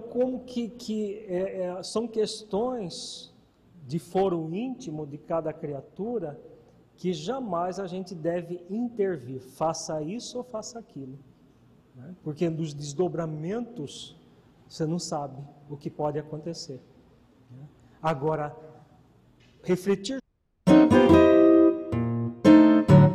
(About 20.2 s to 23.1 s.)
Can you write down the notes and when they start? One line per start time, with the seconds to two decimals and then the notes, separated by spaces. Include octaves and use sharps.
20.67 A3 A#3 C4 C#4 D#4 F#4
20.90 A#3 B3 F4 G4 C5
21.09 E4 G4 A#4 C5 D#5
21.92 A#2
22.45 A3 D4 D#4 A4 C5
22.88 A2 D3 F#3 F#4